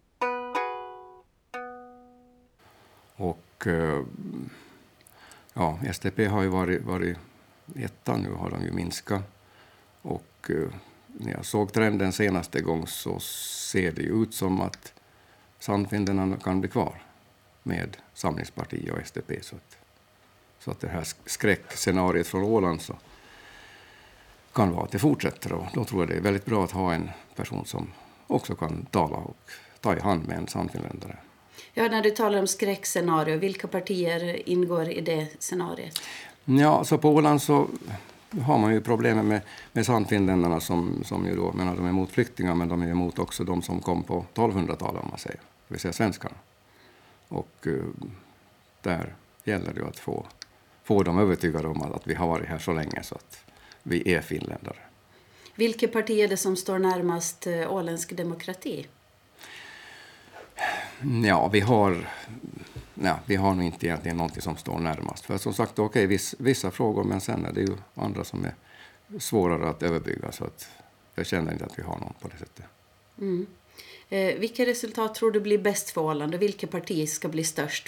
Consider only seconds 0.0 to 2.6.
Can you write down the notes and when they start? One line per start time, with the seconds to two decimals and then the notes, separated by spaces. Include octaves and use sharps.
0.21 B3 B4
0.55 F#4 G#4 B4
1.54 B3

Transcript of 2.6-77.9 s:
Och eh, ja, SDP har ju varit, varit etta, nu har de ju minskat. Och eh, när jag såg trenden senaste gång så ser det ut som att Sannfinländarna kan bli kvar med Samlingspartiet och SDP. Så att, så att det här skräckscenariet från Åland så kan vara att det fortsätter. Och då tror jag det är väldigt bra att ha en person som också kan tala och ta i hand med en sannfinländare. Ja, när du talar om skräckscenario, vilka partier ingår i det scenariet? Ja, så på Åland så har man ju problemet med, med sannfinländarna som, som ju då, menar de är emot flyktingar men de är emot också de som kom på 1200-talet om man säger, det vill säga svenskarna. Och uh, där gäller det ju att få, få dem övertygade om att, att vi har varit här så länge så att vi är finländare. Vilket parti är det som står närmast eh, åländsk demokrati? Ja, vi har, ja, vi har nog inte egentligen någonting som står närmast. För som sagt, okej, okay, viss, vissa frågor, men sen är det ju andra som är svårare att överbygga. Så att jag känner inte att vi har någon på det sättet. Mm. Eh, vilka resultat tror du blir bäst för Åland och vilket parti ska bli störst